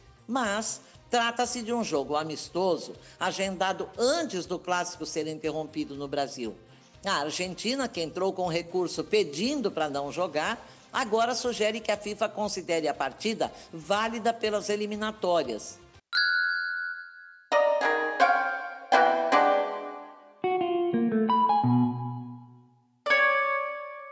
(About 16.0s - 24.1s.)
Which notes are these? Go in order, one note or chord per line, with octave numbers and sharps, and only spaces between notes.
F6 F#6 G#6
D5 D#5 A#5
D#3 G3 G#4
C5 C#5 F5 G5
B2 E3 E4 G5
G#3 D4 F#4 G4
F#4
F4
A#3
A3
B5
G#5
B2
C#5 D5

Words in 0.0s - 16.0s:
mas trata-se de um jogo amistoso agendado antes do clássico ser interrompido no Brasil. A Argentina, que entrou com recurso pedindo para não jogar, agora sugere que a FIFA considere a partida válida pelas eliminatórias.